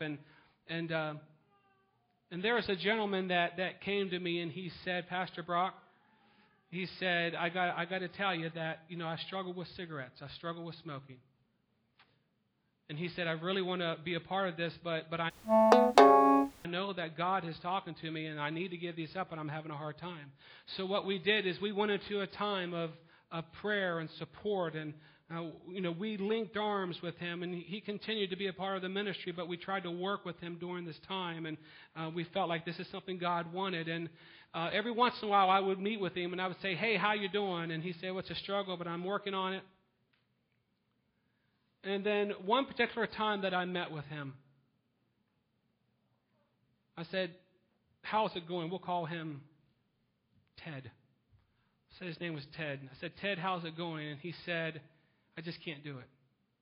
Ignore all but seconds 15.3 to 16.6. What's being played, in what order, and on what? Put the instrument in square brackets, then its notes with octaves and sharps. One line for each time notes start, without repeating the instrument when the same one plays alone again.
[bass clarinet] A3
[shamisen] B3
[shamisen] C#3 G3 [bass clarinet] C#4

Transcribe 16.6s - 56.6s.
know that God is talking to me and I need to give these up and I'm having a hard time. So what we did is we went into a time of, of prayer and support and, uh, you know, we linked arms with him, and he continued to be a part of the ministry. But we tried to work with him during this time, and uh, we felt like this is something God wanted. And uh, every once in a while, I would meet with him, and I would say, "Hey, how you doing?" And he said, "Well, it's a struggle, but I'm working on it." And then one particular time that I met with him, I said, "How's it going?" We'll call him Ted. I said his name was Ted. I said, "Ted, how's it going?" And he said. I just can't do it.